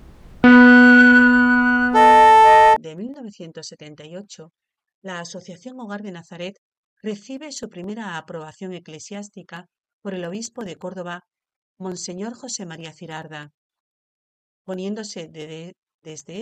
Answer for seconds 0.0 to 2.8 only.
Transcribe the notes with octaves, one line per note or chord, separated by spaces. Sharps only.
B3 F#6
A4 D#5
D#5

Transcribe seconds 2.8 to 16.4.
de 1978, la Asociación Hogar de Nazaret recibe su primera aprobación eclesiástica por el obispo de Córdoba, Monseñor José María Cirarda, poniéndose desde